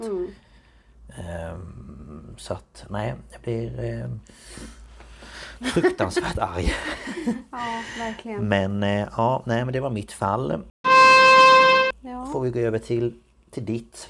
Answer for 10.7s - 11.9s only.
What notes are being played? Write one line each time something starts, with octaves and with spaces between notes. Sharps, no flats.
C5